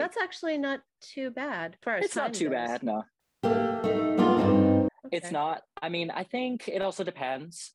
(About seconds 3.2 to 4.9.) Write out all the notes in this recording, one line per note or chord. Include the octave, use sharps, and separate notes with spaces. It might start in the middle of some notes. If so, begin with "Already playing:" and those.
A3 A#3 G4
A3 D#4
A#3 B3 D4 F4 G#4 A#4
G2 A#2 C4 D#4